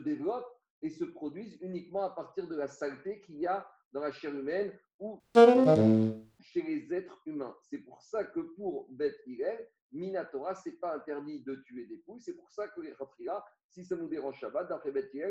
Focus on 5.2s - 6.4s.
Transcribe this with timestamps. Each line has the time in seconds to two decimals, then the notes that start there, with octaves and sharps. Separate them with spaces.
5.36 A#3
5.46 B3
5.56 C4
5.66 D#3
5.76 A2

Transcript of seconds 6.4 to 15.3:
chez les êtres humains. C'est pour ça que pour Beth Hillel, Minatora, ce n'est pas interdit de tuer des poules. C'est pour ça que les Khatria, si ça nous dérange Shabbat, d'après Beth